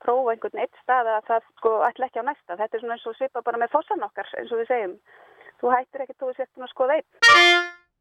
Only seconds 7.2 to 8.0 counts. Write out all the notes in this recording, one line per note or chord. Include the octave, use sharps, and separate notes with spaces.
A#4
D5
F4